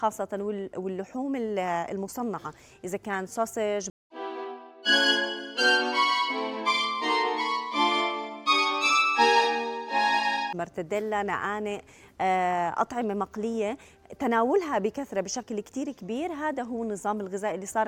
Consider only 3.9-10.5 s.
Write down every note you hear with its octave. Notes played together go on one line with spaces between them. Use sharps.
B3 E4 G4
A3 C#4 F4 F#6 G#6
B3 D4 F#4 F6 G6
B5 C#6
A3 C4 E4
C6 D6
A#3 D#4 F#4 A4 A#5 C6
B5 C#6
A3 D4 F4 A4 C6 D6
D4 G4 C#6 D#6
D6 E6
A#3 D#4 G4 G#5 A#5
A3 C#4 F4 G#5 A#5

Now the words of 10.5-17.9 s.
مرتديلا نقانق آه، أطعمة مقلية تناولها بكثرة بشكل كتير كبير. هذا هو النظام الغذائي اللي صار